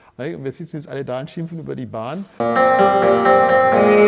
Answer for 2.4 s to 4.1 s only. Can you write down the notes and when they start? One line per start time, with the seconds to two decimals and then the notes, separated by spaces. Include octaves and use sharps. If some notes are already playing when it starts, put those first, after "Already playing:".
Already playing: A#2
2.56 C4
2.79 G3
3.02 A#2
3.25 C4
3.49 C4
3.72 A#2 G#3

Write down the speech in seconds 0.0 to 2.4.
Wir sitzen jetzt alle da und schimpfen über die Bahn